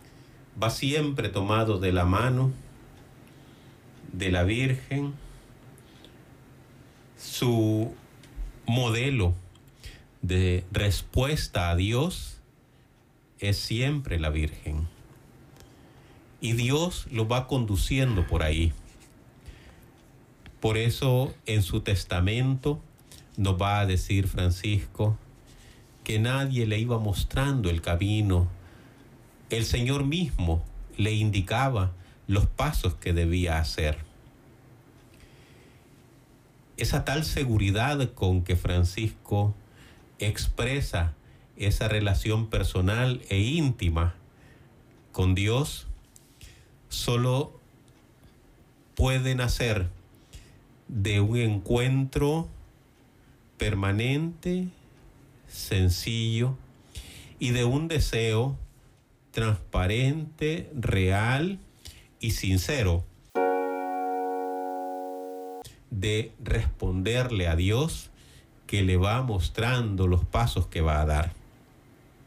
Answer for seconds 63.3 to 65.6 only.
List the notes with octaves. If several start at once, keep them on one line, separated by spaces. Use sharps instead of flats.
C#4 F#4 A#4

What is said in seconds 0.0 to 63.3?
va siempre tomado de la mano de la Virgen, su modelo de respuesta a Dios es siempre la Virgen. Y Dios lo va conduciendo por ahí. Por eso en su testamento nos va a decir Francisco que nadie le iba mostrando el camino. El Señor mismo le indicaba los pasos que debía hacer. Esa tal seguridad con que Francisco expresa esa relación personal e íntima con Dios solo puede nacer de un encuentro permanente, sencillo y de un deseo transparente, real y sincero